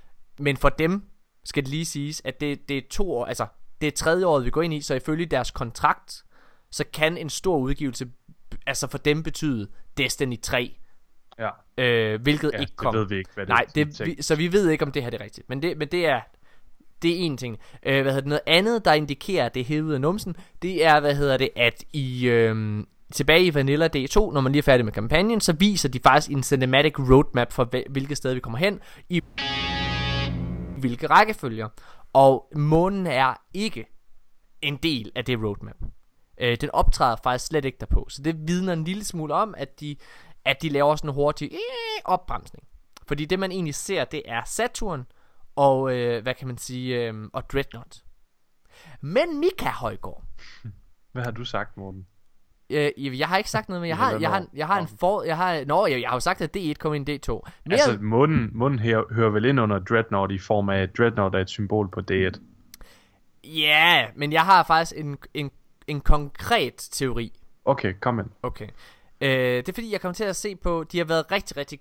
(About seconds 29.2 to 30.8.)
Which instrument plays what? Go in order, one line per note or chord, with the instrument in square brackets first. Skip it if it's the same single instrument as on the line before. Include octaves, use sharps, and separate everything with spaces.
[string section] B1 F2 [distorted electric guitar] C#4 G#4